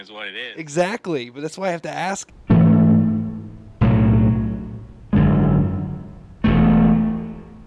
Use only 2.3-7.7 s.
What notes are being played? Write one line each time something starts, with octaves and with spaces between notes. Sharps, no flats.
G#2 E3 A3 D4
B1 A2 F#3
G#1 F#2 D3 G#3
E1 E2 B2 A3